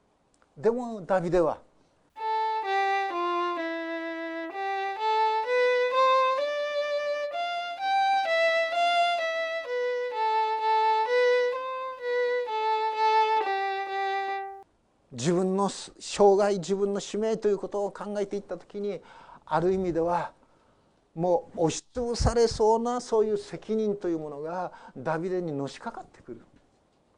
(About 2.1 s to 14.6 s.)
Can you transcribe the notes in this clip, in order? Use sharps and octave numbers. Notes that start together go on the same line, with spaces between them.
A4
G4
F4
E4
G4
A4
B4
C5
D5
F5
G5
E5
F5
E5
B4
A4
A4
B4
C5
B4
A4
A4
G4
G4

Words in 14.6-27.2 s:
自分の生涯自分の使命ということを考えていった時にある意味ではもう押しつぶされそうなそういう責任というものがダビデにのしかかってくる。